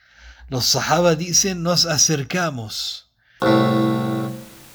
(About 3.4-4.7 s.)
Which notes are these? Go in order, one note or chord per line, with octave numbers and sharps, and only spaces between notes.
C2 A2